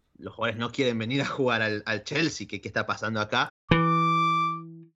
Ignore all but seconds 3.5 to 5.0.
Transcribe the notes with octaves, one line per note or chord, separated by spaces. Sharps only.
E3 D6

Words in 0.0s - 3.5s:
los jugadores no quieren venir a jugar al, Chelsea, que qué está pasando acá.